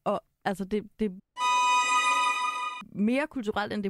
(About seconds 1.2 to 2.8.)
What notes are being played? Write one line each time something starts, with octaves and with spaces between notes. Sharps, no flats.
B5 D#6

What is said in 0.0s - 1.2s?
og altså det, det er